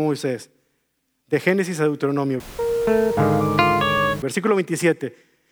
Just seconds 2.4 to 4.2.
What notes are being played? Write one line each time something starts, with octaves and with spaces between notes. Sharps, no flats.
A#4
A3
G#2 D3 D#3 F5
D6
F4
C#5 D6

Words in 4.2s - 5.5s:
Versículo 27.